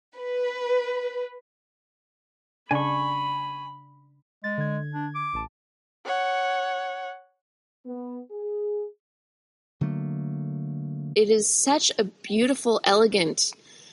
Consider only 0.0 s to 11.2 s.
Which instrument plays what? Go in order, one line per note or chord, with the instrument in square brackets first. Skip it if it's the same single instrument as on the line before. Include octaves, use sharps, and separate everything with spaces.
[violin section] B4
[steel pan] C#3 D4 [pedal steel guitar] G#5 C#6 [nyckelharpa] B5
[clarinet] G#3 [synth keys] A6
[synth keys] D3 G#6
[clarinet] D4
D6
[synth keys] A1 A5
[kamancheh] C#5 F#5
[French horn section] B3
G#4
[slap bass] D3 F#3 A3 A#3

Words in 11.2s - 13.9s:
it is such a beautiful, elegant